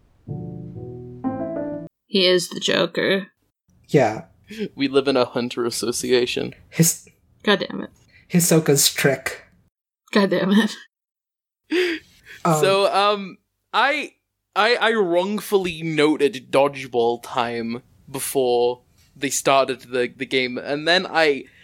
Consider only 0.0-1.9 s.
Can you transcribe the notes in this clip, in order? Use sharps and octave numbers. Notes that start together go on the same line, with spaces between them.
E1 D2 D3 F3
E2 B2
A1 A2 E3 C4
E4
D4
E3